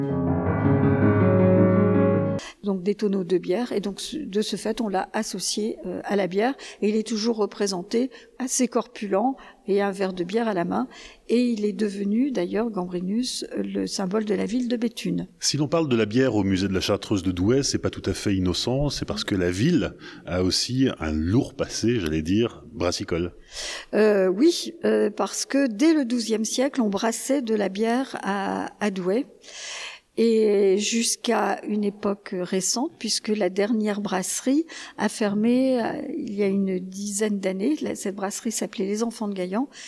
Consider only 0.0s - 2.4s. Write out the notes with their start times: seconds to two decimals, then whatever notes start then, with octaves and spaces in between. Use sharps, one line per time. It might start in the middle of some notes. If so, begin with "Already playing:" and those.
Already playing: C#3
0.09 F2
0.27 F#1
0.46 G#1
0.64 C#3
0.83 C#3
1.02 G#2
1.20 F#3
1.39 F#3
1.57 G#2
1.76 G#3
1.94 C#4
2.13 D#3